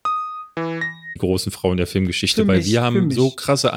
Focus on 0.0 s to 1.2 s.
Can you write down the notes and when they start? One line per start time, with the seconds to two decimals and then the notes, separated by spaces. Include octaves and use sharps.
0.05 D#6
0.57 E3
0.81 A#6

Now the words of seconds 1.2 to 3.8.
großen Frauen der Filmgeschichte, Für weil mich, wir haben so krasse,